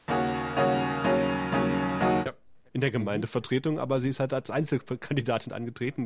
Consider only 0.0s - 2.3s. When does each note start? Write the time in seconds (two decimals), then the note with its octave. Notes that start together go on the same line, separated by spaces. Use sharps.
0.08 D#2 C#3 A#3 C#4 F#4
0.57 D#2 C#3 A#3 C#4 F#4
1.04 D#2 C#3 F#3 C#4
1.52 D#2 C#3 F#3 C#4
2.00 D#2 C#3 F#3 D#4 F#4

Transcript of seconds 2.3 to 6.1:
Ja. In der Gemeindevertretung, aber sie ist halt als Einzelkandidatin angetreten.